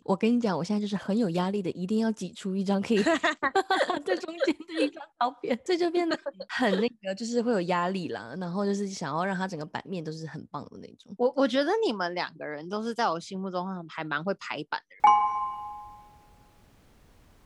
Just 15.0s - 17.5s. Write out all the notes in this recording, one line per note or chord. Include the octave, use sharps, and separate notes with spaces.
G#5 C6